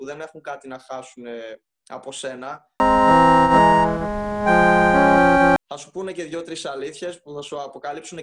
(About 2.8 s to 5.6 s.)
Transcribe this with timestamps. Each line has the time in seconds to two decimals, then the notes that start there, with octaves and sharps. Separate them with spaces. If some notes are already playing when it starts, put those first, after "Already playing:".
Already playing: G#3 C4 A#5
3.07 E3
3.53 G#3
4.00 G#3
4.46 F3 G5
4.93 C#4
5.39 F3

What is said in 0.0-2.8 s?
δεν έχουν κάτι να χάσουν από σένα,